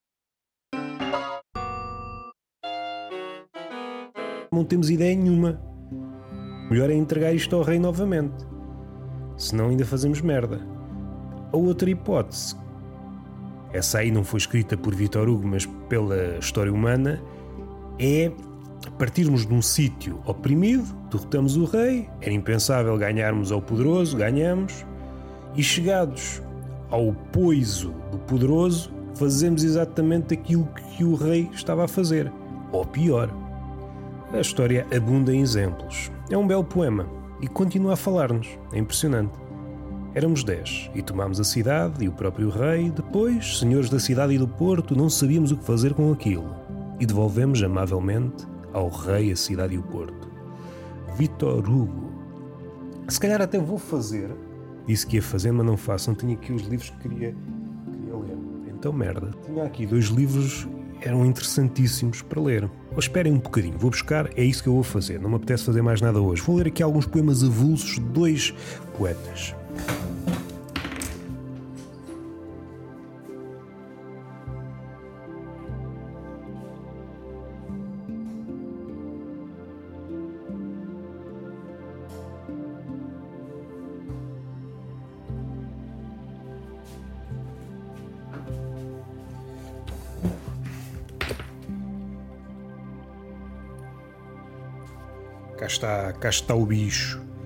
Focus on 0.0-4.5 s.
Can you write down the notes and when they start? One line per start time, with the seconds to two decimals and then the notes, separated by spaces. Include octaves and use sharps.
0.73 D3 C4
1.00 C2 C3 C#4 F7
1.13 C#5 F5 A#5 B5 D#6
1.55 D1 F2 A2 A#3 B3 F#4 D6
2.63 G#2 F5
3.10 D#3 F#3 F#4
3.55 E3 F3 E4
3.70 G#3 A#3 B3
4.16 C#3 E3 G#3 A3 C4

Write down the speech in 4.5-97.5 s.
não temos ideia nenhuma. Melhor é entregar isto ao rei novamente. Senão ainda fazemos merda. A outra hipótese, essa aí não foi escrita por Vitor Hugo, mas pela história humana, é partirmos de um sítio oprimido, derrotamos o rei, era impensável ganharmos ao poderoso, ganhamos, e chegados ao poiso do poderoso, fazemos exatamente aquilo que o rei estava a fazer, ou pior. A história abunda em exemplos. É um belo poema e continua a falar-nos. É impressionante. Éramos dez e tomámos a cidade e o próprio rei. Depois, senhores da cidade e do porto, não sabíamos o que fazer com aquilo e devolvemos amavelmente ao rei a cidade e o porto. Vitor Hugo. Se calhar até vou fazer disse que ia fazer, mas não faço. Não tinha aqui os livros que queria, queria ler. Então, merda. Tinha aqui dois livros eram interessantíssimos para ler. Ou esperem um bocadinho, vou buscar, é isso que eu vou fazer. Não me apetece fazer mais nada hoje. Vou ler aqui alguns poemas avulsos de dois poetas. Cá está, cá está o bicho.